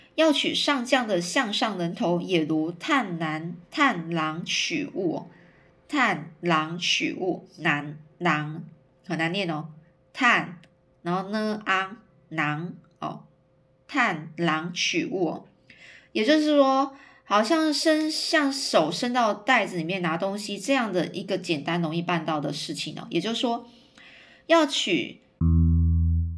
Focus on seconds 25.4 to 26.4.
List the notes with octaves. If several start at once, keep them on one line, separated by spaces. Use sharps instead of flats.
E2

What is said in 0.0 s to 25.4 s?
要取上将的项上人头，也如探囊探囊取物。探囊取物，难囊很难念哦。探，然后呢昂囊，探囊取物，也就是说。”好像伸像手伸到袋子里面拿东西这样的一个简单容易办到的事情呢，也就是说，要取